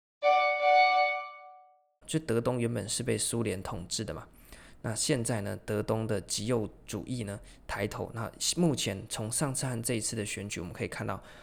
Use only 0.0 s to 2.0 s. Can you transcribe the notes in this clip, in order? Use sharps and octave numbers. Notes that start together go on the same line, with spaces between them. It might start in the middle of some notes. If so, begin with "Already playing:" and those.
D5 F#5
D5 F#5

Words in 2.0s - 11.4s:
就德东原本是被苏联统治的嘛，那现在呢，德东的极右主义呢抬头。那目前从上次和这一次的选举，我们可以看到